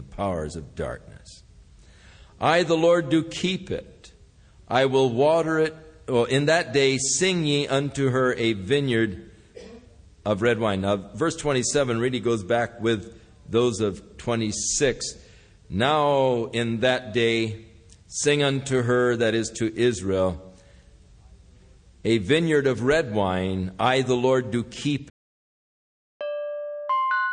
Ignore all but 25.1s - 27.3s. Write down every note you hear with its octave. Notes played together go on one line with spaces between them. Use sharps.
D5
C6
F#6